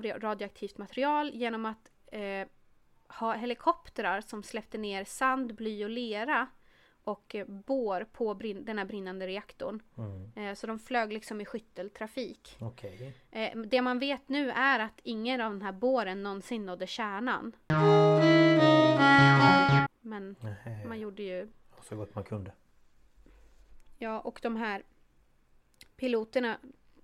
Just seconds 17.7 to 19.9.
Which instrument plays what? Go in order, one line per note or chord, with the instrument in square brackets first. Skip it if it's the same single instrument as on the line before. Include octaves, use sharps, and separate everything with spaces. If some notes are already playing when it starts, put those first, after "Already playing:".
Already playing: [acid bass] D#3
[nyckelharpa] G#4
E4
[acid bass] C#3 [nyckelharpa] D#4
[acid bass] C3
[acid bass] C#3 [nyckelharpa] C#4
[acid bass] C#3
[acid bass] C3 [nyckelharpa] C#4
[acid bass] F#3
C#3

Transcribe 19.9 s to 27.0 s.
Men Nähä. man gjorde ju Så gott man kunde. Ja, och de här piloterna